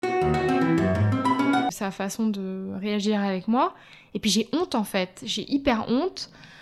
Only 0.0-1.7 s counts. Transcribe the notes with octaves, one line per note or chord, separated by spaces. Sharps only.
F#4
D#2
F#4
C4
E3
F#2
G#2
C4
B5
C#4
F#5